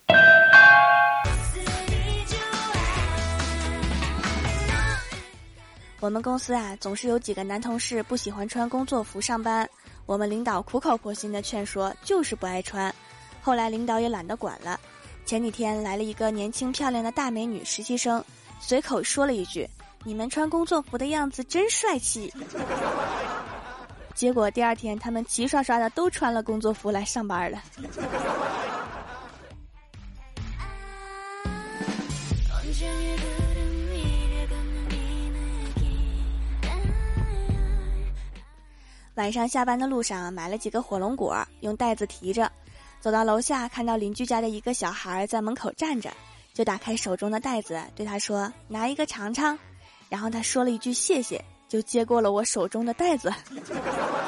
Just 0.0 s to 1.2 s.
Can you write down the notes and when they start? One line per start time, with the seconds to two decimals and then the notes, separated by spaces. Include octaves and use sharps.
0.10 E5 G6
0.53 F5 G#5 C#6 G6